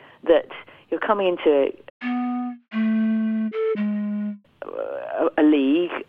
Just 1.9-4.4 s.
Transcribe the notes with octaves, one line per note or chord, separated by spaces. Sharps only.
B3
A3
A4
G#3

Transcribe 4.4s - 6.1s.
a, a league